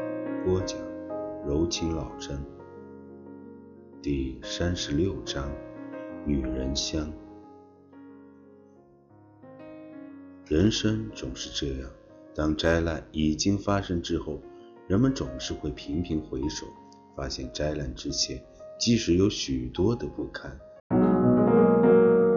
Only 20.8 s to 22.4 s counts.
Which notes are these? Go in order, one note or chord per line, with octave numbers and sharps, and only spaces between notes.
B1 F#3
G#3
F#3
B2
G#3
A#3
F#3 G#3
F#3 A#3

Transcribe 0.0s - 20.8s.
播讲：柔情老真。第三十六章：女人香。人生总是这样，当灾难已经发生之后，人们总是会频频回首，发现灾难之前，即使有许多的不堪，